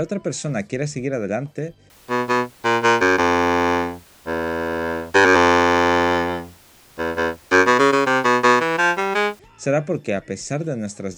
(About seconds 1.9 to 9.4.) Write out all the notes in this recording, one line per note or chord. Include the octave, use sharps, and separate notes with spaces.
B2
B2
A#2
A#2
F#2
F2
E2
G2
F#2
F2
E2
E2
F#2
B2
C#3
C#3
C3
B2
B2
E3
F3
G3
G#3